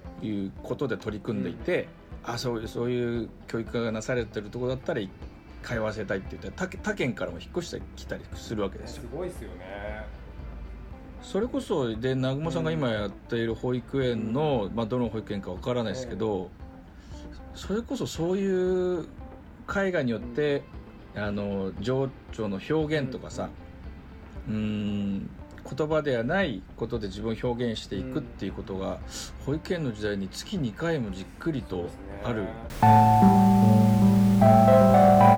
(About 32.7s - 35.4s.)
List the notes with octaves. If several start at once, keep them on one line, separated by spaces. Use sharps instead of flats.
A2 F#5 A5
G3
A2
G3
A2 E5 G5
C5 E5
G3
D5 F#5
A2 G5 B5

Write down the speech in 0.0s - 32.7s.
いうことで取り組んでいて、うん、あそういうそういう教育がなされてるところだったら通わせたいって言って他他県からも引っ越してきたりするわけですよ。すごいですよねそれこそで南雲さんが今やっている保育園の、うん、まあ、どの保育園かわからないですけど、それこそそういう絵画によって、うん、あの情緒の表現とかさうん。言葉ではないことで自分を表現していくっていうことが、保育園の時代に月2回もじっくりと ある。